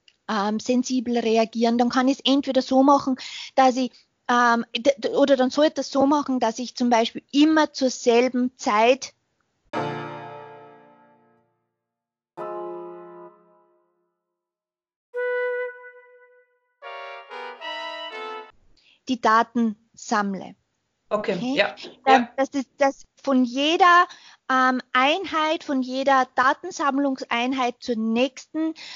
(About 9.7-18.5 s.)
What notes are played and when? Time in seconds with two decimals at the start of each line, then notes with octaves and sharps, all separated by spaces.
9.73 A#2 D3 F3
12.37 F3 G#3 B5 E6
15.14 B4
16.83 G4 A#4 C#5 D5 E5 F5
17.30 B3 G4 G#4 A#4 B4
17.61 D#4 D#5 E5 A#5 B5
18.11 B3 C4 F4 A4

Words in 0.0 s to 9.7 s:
ähm, sensibel reagieren, dann kann ich es entweder so machen, dass ich ähm, oder dann sollte es so machen, dass ich zum Beispiel immer zur selben Zeit